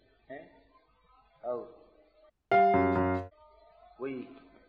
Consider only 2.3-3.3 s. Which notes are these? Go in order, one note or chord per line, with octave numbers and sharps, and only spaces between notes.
G3 F5
F#2
F#2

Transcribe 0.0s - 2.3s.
हैं? और